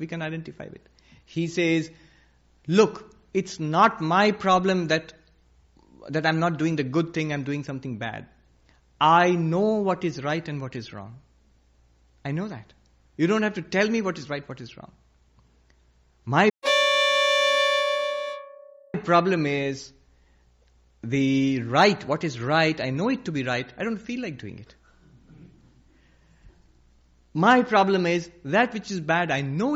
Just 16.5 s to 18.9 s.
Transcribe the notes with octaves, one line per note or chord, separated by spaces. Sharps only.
C#5 D5